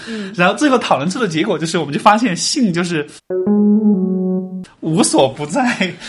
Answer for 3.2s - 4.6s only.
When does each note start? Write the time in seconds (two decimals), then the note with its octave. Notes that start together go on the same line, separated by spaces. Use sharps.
3.30 F#3
3.47 G#3
3.76 A3
3.84 G#3
3.94 F#3